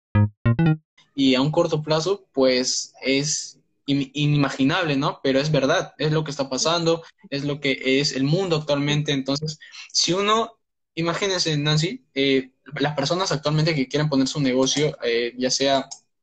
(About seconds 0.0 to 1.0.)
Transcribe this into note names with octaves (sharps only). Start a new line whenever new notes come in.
G#2
A#2
E3
D#3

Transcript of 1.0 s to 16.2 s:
y a un corto plazo, pues es inimaginable, ¿no? Pero es verdad, es lo que está pasando, es lo que es el mundo actualmente. Entonces, si uno, imagínense, Nancy, eh, las personas actualmente que quieren poner su negocio, eh, ya sea